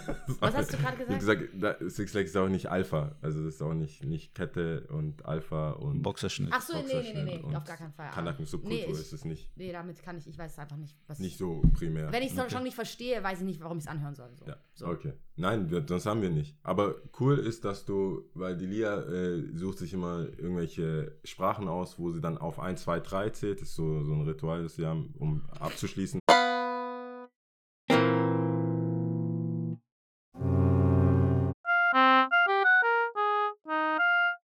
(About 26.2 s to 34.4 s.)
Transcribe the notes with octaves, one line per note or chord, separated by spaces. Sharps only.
B3 F5 B5
A#2 E3 A#3 C4
F#2 C3
F5
C4
F5
G4
F#5
A#4
G#4
D#4
F5